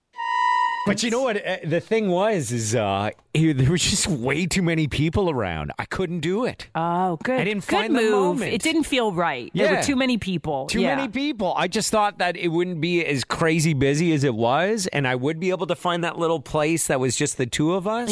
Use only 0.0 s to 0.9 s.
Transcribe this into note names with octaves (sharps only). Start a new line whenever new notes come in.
A#5 B5